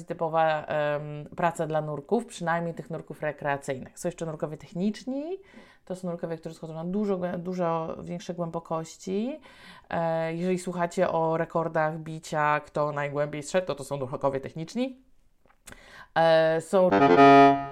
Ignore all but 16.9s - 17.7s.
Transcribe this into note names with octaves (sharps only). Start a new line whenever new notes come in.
G2
C#3
F2
C#3